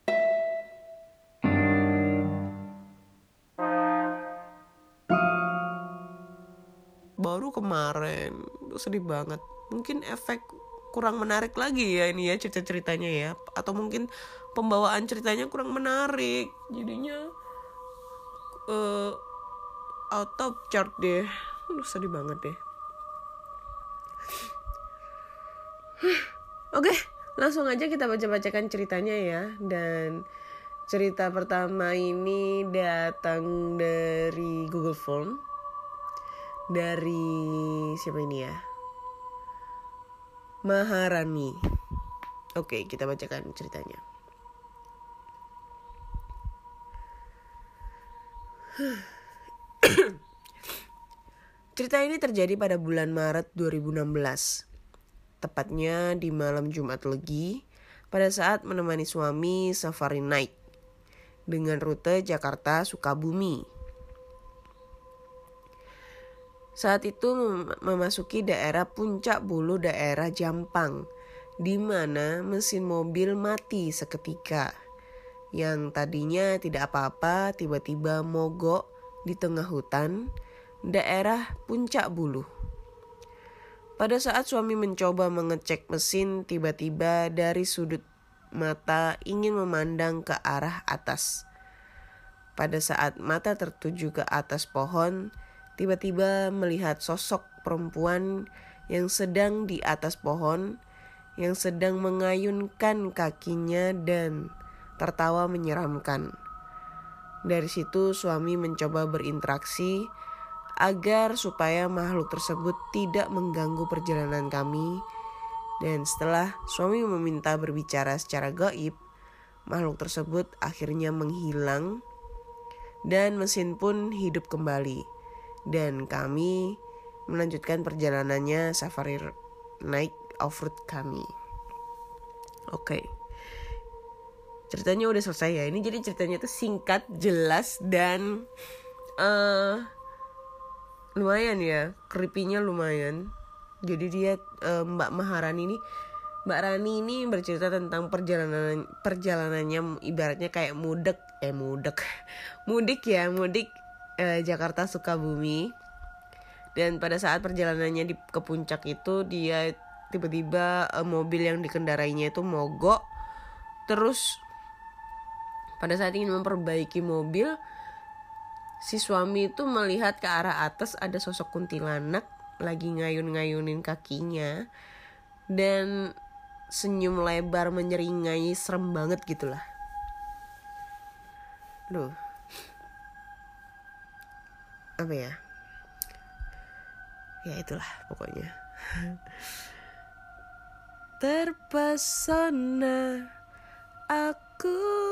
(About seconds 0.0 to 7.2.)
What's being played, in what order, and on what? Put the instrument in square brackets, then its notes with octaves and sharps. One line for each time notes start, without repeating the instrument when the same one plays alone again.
[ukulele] E5
[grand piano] G2 [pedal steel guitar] D#3 F#3 D4
[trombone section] F3 D#4
[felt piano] F3 F#3 E5 [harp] F5 C#6 D#6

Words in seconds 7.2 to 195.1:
Baru kemarin. Sedih banget. Mungkin efek kurang menarik lagi ya ini ya cerita ceritanya ya. Atau mungkin pembawaan ceritanya kurang menarik. Jadinya uh, out top chart deh. Aduh, sedih banget deh. Oke, okay, langsung aja kita baca-bacakan ceritanya ya. Dan cerita pertama ini datang dari Google Form. Dari siapa ini ya? Maharani. Oke, kita bacakan ceritanya. Cerita ini terjadi pada bulan Maret 2016 tepatnya di malam Jumat Legi, pada saat menemani suami safari night dengan rute Jakarta Sukabumi. Saat itu memasuki daerah puncak bulu daerah Jampang, di mana mesin mobil mati seketika. Yang tadinya tidak apa-apa tiba-tiba mogok di tengah hutan daerah puncak bulu. Pada saat suami mencoba mengecek mesin, tiba-tiba dari sudut mata ingin memandang ke arah atas. Pada saat mata tertuju ke atas pohon, tiba-tiba melihat sosok perempuan yang sedang di atas pohon, yang sedang mengayunkan kakinya dan tertawa menyeramkan. Dari situ suami mencoba berinteraksi agar supaya makhluk tersebut tidak mengganggu perjalanan kami. Dan setelah suami meminta berbicara secara gaib, makhluk tersebut akhirnya menghilang dan mesin pun hidup kembali. Dan kami melanjutkan perjalanannya safari naik off-road kami. Oke. Ceritanya udah selesai ya. Ini jadi ceritanya tuh singkat, jelas dan uh, lumayan ya. Creepy-nya lumayan. Jadi dia uh, Mbak Maharani ini Mbak Rani ini bercerita tentang perjalanan perjalanannya ibaratnya kayak mudek eh mudek mudik ya mudik eh, Jakarta Sukabumi dan pada saat perjalanannya di ke puncak itu dia tiba-tiba eh, mobil yang dikendarainya itu mogok terus pada saat ingin memperbaiki mobil si suami itu melihat ke arah atas ada sosok kuntilanak lagi ngayun-ngayunin kakinya dan senyum lebar menyeringai serem banget gitu lah. Duh. Apa ya? Ya itulah pokoknya. terpesona aku